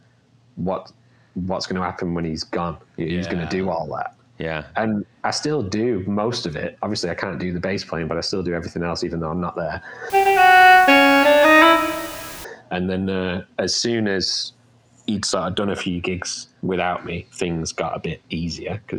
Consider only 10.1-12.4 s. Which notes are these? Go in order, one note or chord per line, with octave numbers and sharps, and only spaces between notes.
G4
G4
F#4
C#4
D4
D#4
E4